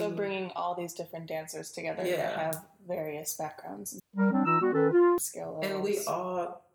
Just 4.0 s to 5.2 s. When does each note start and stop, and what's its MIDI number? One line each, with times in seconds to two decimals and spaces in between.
4.16 4.30 55
4.16 4.30 70
4.31 4.41 54
4.31 4.41 55
4.31 4.41 60
4.31 4.41 62
4.45 4.57 52
4.45 4.57 63
4.45 4.57 65
4.45 4.57 82
4.45 4.57 88
4.60 4.72 55
4.60 4.72 59
4.60 4.72 66
4.73 4.86 51
4.73 4.86 61
4.73 4.86 69
4.73 4.86 71
4.90 5.15 65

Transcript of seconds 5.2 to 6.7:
skill levels. And we all